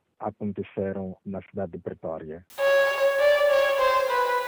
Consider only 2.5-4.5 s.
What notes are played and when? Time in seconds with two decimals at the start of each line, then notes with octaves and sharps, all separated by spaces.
2.60 C#5
3.20 D5
3.50 C#5
3.79 C5
4.10 B4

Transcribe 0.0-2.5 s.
aconteceram na cidade de Pretória.